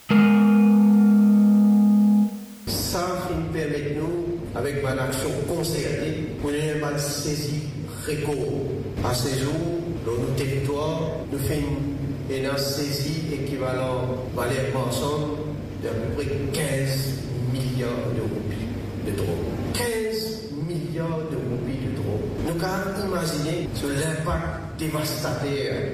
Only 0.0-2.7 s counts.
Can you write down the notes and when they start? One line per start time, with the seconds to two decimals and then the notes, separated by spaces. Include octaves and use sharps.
0.10 G#3 B3 A#4